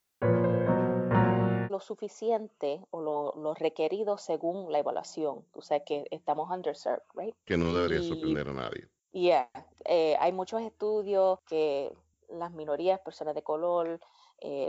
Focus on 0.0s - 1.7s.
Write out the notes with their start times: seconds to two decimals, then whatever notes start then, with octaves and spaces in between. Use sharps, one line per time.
0.22 A#2 F3 B4 C#5
0.44 C5
0.66 B2 F#3 C5
1.11 A#2 F#3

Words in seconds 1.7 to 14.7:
lo suficiente o lo, requerido según la evaluación. O sea que estamos underserved, right? Que no debería sorprender a nadie. Yeah, eh, hay muchos estudios que las minorías, personas de color, eh,